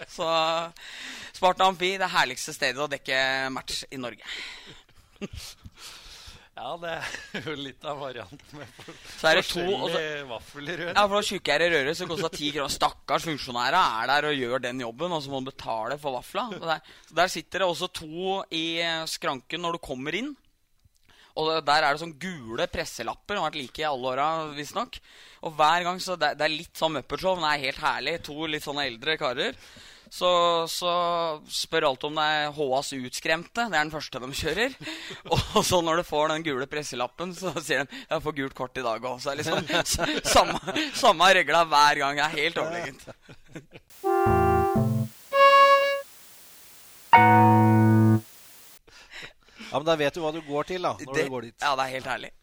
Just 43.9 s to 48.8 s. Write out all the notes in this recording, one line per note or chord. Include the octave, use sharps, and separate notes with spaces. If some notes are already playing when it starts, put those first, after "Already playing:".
F4 G4
E2 A2
A2 C3 A3
C#5 C#6
A2 B4 F#5 A#5